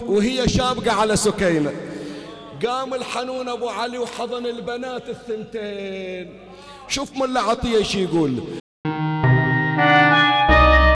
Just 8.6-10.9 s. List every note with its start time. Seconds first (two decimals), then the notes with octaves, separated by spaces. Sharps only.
8.85 D#3
9.23 C3 A#6
9.78 D4 F#5
10.10 G#5
10.49 C2 D#4 D5 D#5 A#6